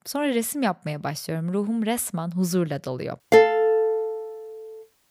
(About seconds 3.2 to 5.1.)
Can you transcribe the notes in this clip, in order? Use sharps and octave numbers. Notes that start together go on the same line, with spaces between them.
A4 F5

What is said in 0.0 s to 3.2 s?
Sonra resim yapmaya başlıyorum. Ruhum resmen huzurla doluyor.